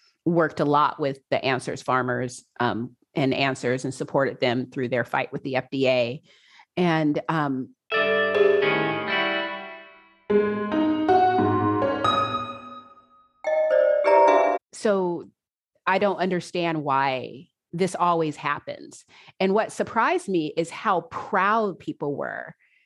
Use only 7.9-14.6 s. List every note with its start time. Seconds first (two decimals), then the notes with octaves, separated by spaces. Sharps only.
7.92 G2 A4 D5 E5
8.35 G4 G#4 C5
8.62 A2 D#3 C#4
9.08 G3 E4 F#4
10.30 G#3
10.72 D#4
11.08 F#4
11.38 G#2
11.82 C#4
12.04 D#6
13.44 D#5 G5
13.71 C5 D5
14.04 G4 G#4 B4 D5 E5 A#5
14.27 D4 F#4 G#4 B4 E5 F5